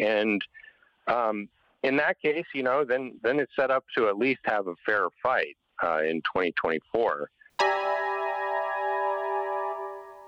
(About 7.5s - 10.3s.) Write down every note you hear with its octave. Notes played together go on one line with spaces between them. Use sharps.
G4 D5 E5 G#5 A#5 B5